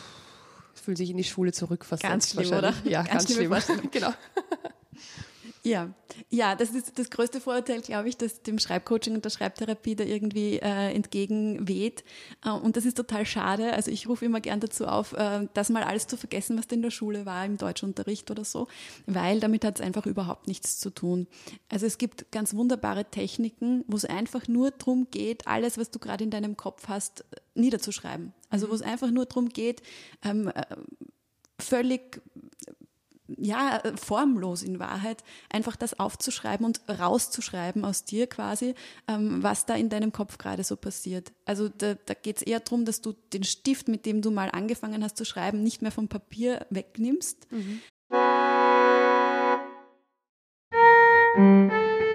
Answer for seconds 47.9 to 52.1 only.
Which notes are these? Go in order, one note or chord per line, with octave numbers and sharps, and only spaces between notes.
B3 C#4 F#4 B4 G#5
A#4
G3
A4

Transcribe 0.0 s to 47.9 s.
fühlt sich in die Schule zurückversetzt. Ganz schlimm, oder? Ja, ganz, ganz schlimm. genau. Ja, ja, das ist das größte Vorurteil, glaube ich, dass dem Schreibcoaching und der Schreibtherapie da irgendwie äh, entgegenweht. Äh, und das ist total schade. Also ich rufe immer gern dazu auf, äh, das mal alles zu vergessen, was da in der Schule war, im Deutschunterricht oder so, weil damit hat es einfach überhaupt nichts zu tun. Also es gibt ganz wunderbare Techniken, wo es einfach nur darum geht, alles, was du gerade in deinem Kopf hast, niederzuschreiben. Also wo es einfach nur darum geht, ähm, äh, völlig ja, formlos in Wahrheit, einfach das aufzuschreiben und rauszuschreiben aus dir quasi, ähm, was da in deinem Kopf gerade so passiert. Also da, da geht es eher darum, dass du den Stift, mit dem du mal angefangen hast zu schreiben, nicht mehr vom Papier wegnimmst, mhm.